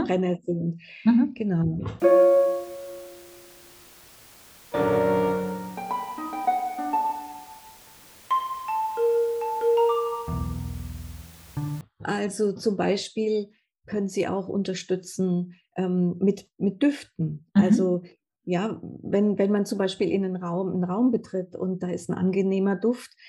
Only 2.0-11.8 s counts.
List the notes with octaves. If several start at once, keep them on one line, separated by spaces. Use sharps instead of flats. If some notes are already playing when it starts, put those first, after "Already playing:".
F4 C#5
G#1 F#2 A#2 D3 F#3 A4 A#4 D5
G5
B5
D#4
G5
F#5
D4
A5
C6
A5
A#4
A5
A#4
A#5
D6
B1 E2
D3